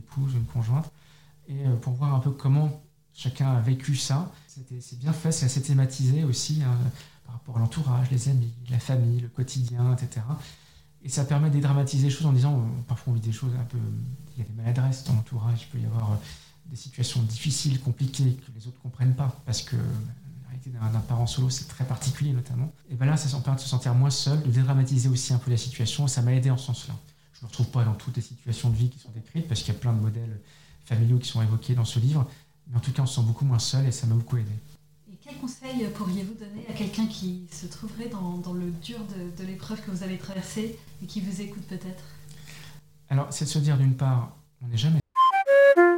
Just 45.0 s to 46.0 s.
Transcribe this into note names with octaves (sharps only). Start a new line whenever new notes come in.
C6
G5
C#5
F4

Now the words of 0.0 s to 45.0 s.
épouse, une conjointe, et pour voir un peu comment chacun a vécu ça. C'est bien fait, c'est assez thématisé aussi hein, par rapport à l'entourage, les amis, la famille, le quotidien, etc. Et ça permet de dédramatiser les choses en disant, euh, parfois on vit des choses un peu, il y a des maladresses dans l'entourage, il peut y avoir euh, des situations difficiles, compliquées, que les autres ne comprennent pas, parce que la réalité d'un parent solo, c'est très particulier notamment. Et bien là, ça permet de se sentir moins seul, de dédramatiser aussi un peu la situation, et ça m'a aidé en ce sens-là. Je ne me retrouve pas dans toutes les situations de vie qui sont décrites, parce qu'il y a plein de modèles familiaux qui sont évoqués dans ce livre, mais en tout cas, on se sent beaucoup moins seul, et ça m'a beaucoup aidé. Quel conseil pourriez-vous donner à quelqu'un qui se trouverait dans, le dur de, l'épreuve que vous avez traversée et qui vous écoute peut-être? Alors, c'est de se dire d'une part, on n'est jamais